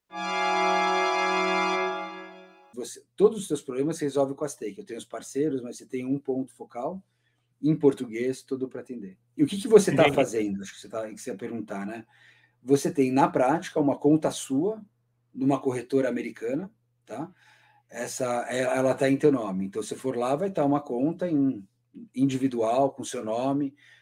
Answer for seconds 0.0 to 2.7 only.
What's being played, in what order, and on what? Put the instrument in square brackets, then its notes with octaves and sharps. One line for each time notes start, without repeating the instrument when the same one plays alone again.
[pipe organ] F#3 E4 F5 G#5 D6